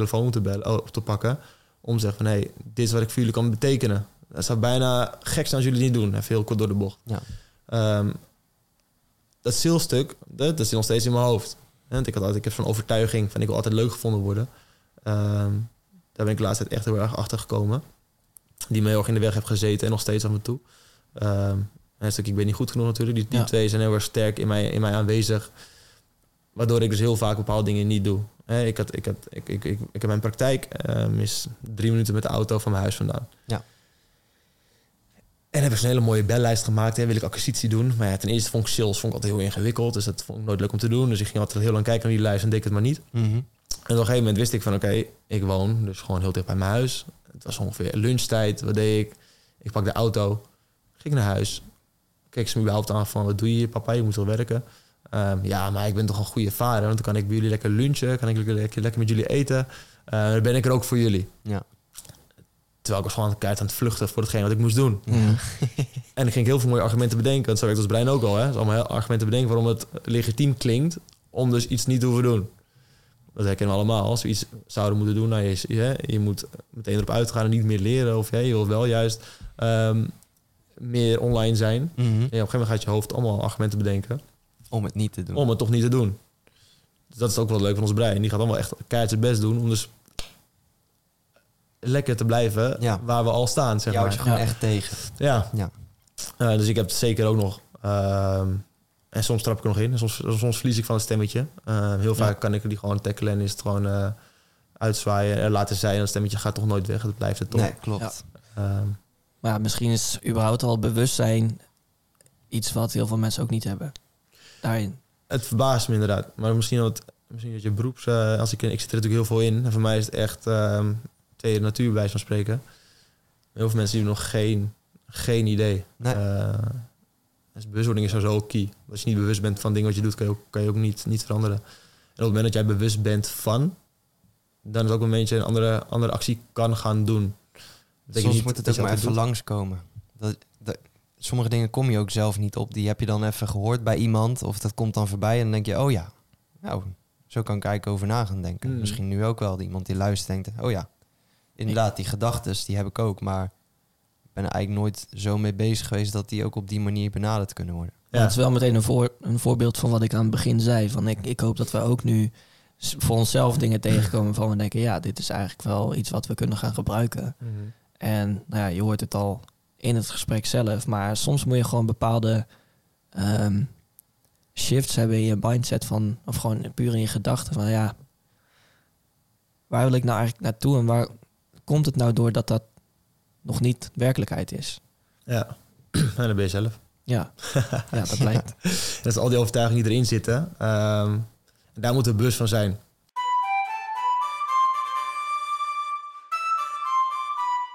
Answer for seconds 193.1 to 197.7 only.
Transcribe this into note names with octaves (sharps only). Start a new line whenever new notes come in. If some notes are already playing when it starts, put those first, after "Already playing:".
B5
G5
G5
A5
B5
D6
C6
D6
C6
D6
E6
D6
C6
D6
B5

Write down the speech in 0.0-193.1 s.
telefoon op te, bellen, op te pakken. Om te zeggen van, hé, hey, dit is wat ik voor jullie kan betekenen. Dat zou bijna gek zijn als jullie het niet doen. Even heel kort door de bocht. Ja. Ehm, dat salesstuk, dat, dat zit nog steeds in mijn hoofd. Want ik, had altijd, ik heb zo'n overtuiging van ik wil altijd leuk gevonden worden. Daar ben ik de laatste tijd echt heel erg achter gekomen. Die me heel erg in de weg heeft gezeten en nog steeds af en toe. Ehm, en een stuk, ik ben niet goed genoeg natuurlijk. Die, die Ja. twee zijn heel erg sterk in mij, in mij aanwezig. Waardoor ik dus heel vaak bepaalde dingen niet doe. Ik, had, ik, had, ik, ik, ik, ik heb mijn praktijk, ehm, is drie minuten met de auto van mijn huis vandaan. Ja. En heb ik zo'n hele mooie bellijst gemaakt. Hè, wil ik acquisitie doen. Maar ja, ten eerste vond ik sales vond ik altijd heel ingewikkeld. Dus dat vond ik nooit leuk om te doen. Dus ik ging altijd heel lang kijken naar die lijst en deed ik het maar niet. Mhm. En op een gegeven moment wist ik van oké, ik woon dus gewoon heel dicht bij mijn huis. Het was ongeveer lunchtijd. Wat deed ik? Ik pak de auto, ging naar huis. Keek ze me überhaupt aan van wat doe je hier papa, je moet wel werken. Ehm, ja, maar ik ben toch een goede vader. Want dan kan ik bij jullie lekker lunchen. Kan ik lekker, lekker, met jullie eten. Eh, dan ben ik er ook voor jullie. Ja. Terwijl ik was gewoon keihard aan het vluchten voor hetgeen wat ik moest doen. En dan ging ik heel veel mooie argumenten bedenken. Want zo werkt ons brein ook al. Hè? Dus allemaal heel argumenten bedenken waarom het legitiem klinkt om dus iets niet te hoeven doen. Dat herkennen we allemaal. Als we iets zouden moeten doen, nou, je, je, je moet meteen erop uitgaan en niet meer leren. Of hè, je wilt wel juist ehm, meer online zijn. Mhm. En ja, op een gegeven moment gaat je hoofd allemaal argumenten bedenken Om het niet te doen. om het toch niet te doen. Dus dat is ook wel leuk van ons brein. Die gaat allemaal echt keihard zijn best doen om dus lekker te blijven Ja. waar we al staan. Zeg Jou maar. je gewoon Ja. echt tegen. Ja. Ja. Eh, dus ik heb het zeker ook nog. ehm, en soms trap ik er nog in. En soms, soms verlies ik van het stemmetje. Eh, heel vaak Ja. kan ik die gewoon tackelen en is het gewoon eh, uitzwaaien en laten zijn. Het stemmetje gaat toch nooit weg. Het blijft het toch. Nee, klopt. Ehm, Maar ja, misschien is überhaupt al bewustzijn iets wat heel veel mensen ook niet hebben. Daarin. het verbaast me inderdaad. Maar misschien dat, misschien dat je beroeps... eh, als ik, ik zit er natuurlijk heel veel in. En voor mij is het echt ehm tweede natuur bij van spreken. Heel veel mensen die hebben nog geen, geen idee. Nee. Dus bewustwording is sowieso key. Als je niet bewust bent van dingen wat je doet, kan je ook, kan je ook niet, niet veranderen. En op het moment dat jij bewust bent van... dan is ook een beetje een andere, andere actie kan gaan doen. Dat Soms niet moet het ook maar even doet. langskomen. Dat, dat, sommige dingen kom je ook zelf niet op. Die heb je dan even gehoord bij iemand. Of dat komt dan voorbij en dan denk je, oh ja. Nou, zo kan ik eigenlijk over na gaan denken. Hmm. Misschien nu ook wel. Iemand die luistert denkt, oh ja. Inderdaad, die gedachten, die heb ik ook. Maar ben er eigenlijk nooit zo mee bezig geweest... dat die ook op die manier benaderd kunnen worden. Maar Het is wel meteen een, voor, een voorbeeld van wat ik aan het begin zei. Van ik, ik hoop dat we ook nu voor onszelf dingen tegenkomen van we denken, ja, dit is eigenlijk wel iets wat we kunnen gaan gebruiken. Mhm. En nou ja, je hoort het al in het gesprek zelf, maar soms moet je gewoon bepaalde ehm, shifts hebben in je mindset van, of gewoon puur in je gedachten van ja, waar wil ik nou eigenlijk naartoe en waar komt het nou door dat dat nog niet werkelijkheid is? Ja, en dan ben je zelf. Ja, ja dat blijkt. Dat is al die overtuigingen die erin zitten. Ehm, daar moeten we bewust van zijn.